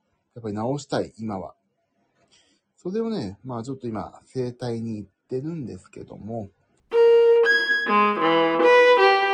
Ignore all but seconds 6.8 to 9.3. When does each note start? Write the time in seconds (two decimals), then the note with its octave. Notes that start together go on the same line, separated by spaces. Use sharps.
6.92 A#4
7.46 G#6
7.86 G#3
8.20 E3
8.62 B4
9.01 G4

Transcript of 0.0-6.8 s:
やっぱり治したい、今は。それをね、まあちょっと今、整体に行ってるんですけども、